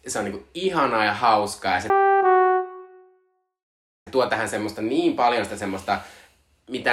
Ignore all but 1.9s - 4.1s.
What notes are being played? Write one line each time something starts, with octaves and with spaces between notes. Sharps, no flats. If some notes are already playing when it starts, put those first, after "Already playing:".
Already playing: G4
F#4